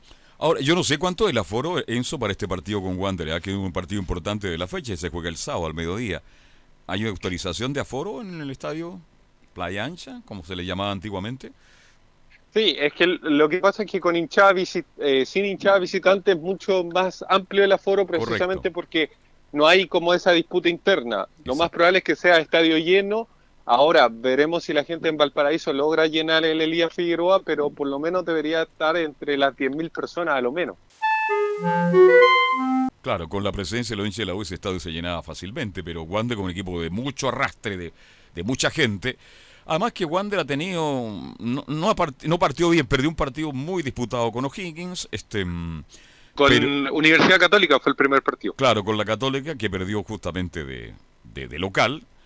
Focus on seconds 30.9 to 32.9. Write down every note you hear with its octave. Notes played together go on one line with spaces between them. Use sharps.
A5
G#4
F3
F#4
B4
C6
C4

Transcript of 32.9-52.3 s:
Claro, con la presencia de los hinchas de la U ese estadio se llenaba fácilmente, pero Wander con un equipo de mucho arrastre, de, de mucha gente. Además que Wander ha tenido, no, no, part, no, partió bien, perdió un partido muy disputado con O'Higgins. Este, con pero, Universidad Católica fue el primer partido. Claro, con la Católica que perdió justamente de, de, de local.